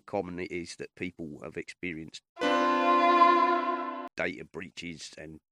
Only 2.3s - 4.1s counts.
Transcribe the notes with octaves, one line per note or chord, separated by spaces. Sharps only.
C4 D4 F4 B4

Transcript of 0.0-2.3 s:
common it is that people have experienced